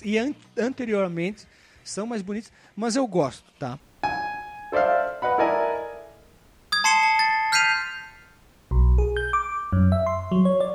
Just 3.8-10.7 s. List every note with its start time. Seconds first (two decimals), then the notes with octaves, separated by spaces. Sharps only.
4.03 G#5
4.72 A4 C5 D5 E5 F5
5.22 B4 D#5 F#5 B5
5.38 E4 A4 A#4 D5 D#5 G#5
6.72 D#6 G#6
6.84 A5 C6 C7 C#7 E7 G7
7.03 A5
7.19 A6
7.52 F6 G6 B6 C7 D#7 F7
8.71 B1
8.98 G#4
9.17 G6
9.33 D6
9.73 F#2
9.92 E5
10.06 C6
10.32 F#3
10.45 C#5
10.60 D5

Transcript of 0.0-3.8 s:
e an- anteriormente são mais bonitos, mas eu gosto, tá?